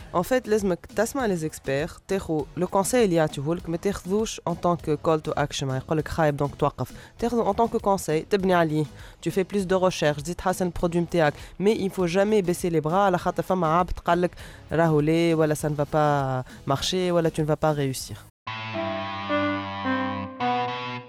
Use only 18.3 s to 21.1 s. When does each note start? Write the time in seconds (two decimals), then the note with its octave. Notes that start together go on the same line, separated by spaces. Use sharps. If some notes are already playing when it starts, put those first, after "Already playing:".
18.47 A2
18.74 G2 E4
19.30 D4
19.85 C4
20.40 B2 B3
20.68 B2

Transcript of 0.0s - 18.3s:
en fait لازمك تسمع لي زيكسبير تاخذ le conseil اللي يعطيهولك ما تاخذوش en tant que call to action ما يقول لك خايب donc توقف. تاخذه en tant que conseil تبني عليه. Tu fais plus de recherche تزيد تحسن ال produit نتاعك mais il faut jamais baisser les bras على خاطر فما عبد قال لك راهو لا ولا ne va pas marcher ولا ne vas pas réussir.